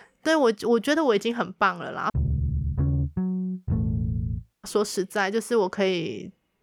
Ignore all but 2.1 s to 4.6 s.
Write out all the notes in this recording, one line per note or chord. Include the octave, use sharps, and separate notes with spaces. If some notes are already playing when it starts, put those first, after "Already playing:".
D#1 C#2
D#2 C#3 C#4
F#3
E1 A1 A3